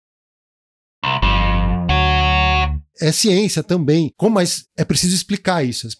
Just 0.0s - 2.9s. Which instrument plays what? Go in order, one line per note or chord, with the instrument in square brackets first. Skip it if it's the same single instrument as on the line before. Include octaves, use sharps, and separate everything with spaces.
[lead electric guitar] C2
[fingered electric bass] G1 [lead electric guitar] F2
[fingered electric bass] D2 [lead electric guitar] C#5 F#5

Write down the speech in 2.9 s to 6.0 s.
É ciência também. Como, mas é preciso explicar isso.